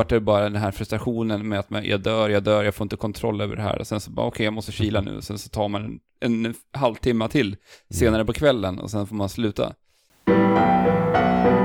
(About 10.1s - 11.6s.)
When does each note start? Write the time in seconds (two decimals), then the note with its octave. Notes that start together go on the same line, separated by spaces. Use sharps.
10.27 A2 G3 B3
10.56 B1 G5
10.85 A2 E3 B3
11.14 B1 F#5
11.44 B2 G3 B3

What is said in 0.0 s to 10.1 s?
vart det bara den här frustrationen med att man, jag dör, jag dör, jag får inte kontroll över det här. Och sen så bara, okej, jag måste kila nu. Och sen så tar man en, en halvtimme till senare på kvällen och sen får man sluta.